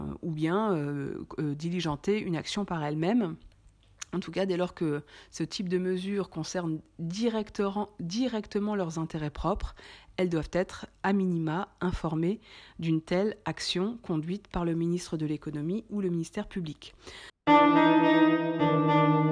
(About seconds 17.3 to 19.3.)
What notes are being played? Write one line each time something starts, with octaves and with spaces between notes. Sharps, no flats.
E3 D4
D#4
D#4
D#3 D4
D4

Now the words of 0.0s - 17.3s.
ou bien euh, euh, diligenter une action par elle-même. En tout cas, dès lors que ce type de mesures concerne directement, leurs intérêts propres, elles doivent être à minima informées d'une telle action conduite par le ministre de l'économie ou le ministère public.